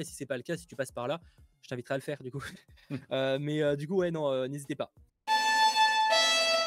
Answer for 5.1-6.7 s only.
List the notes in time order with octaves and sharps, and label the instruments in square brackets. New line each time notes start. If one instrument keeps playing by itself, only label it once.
[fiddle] A5
E5